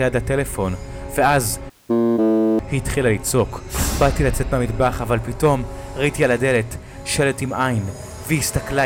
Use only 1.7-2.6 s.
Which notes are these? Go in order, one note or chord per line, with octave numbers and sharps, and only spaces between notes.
A#2
A2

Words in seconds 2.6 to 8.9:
היא התחילה לצעוק. באתי לצאת מהמטבח, אבל פתאום ראיתי על הדלת שלט עם עין, והיא הסתכלה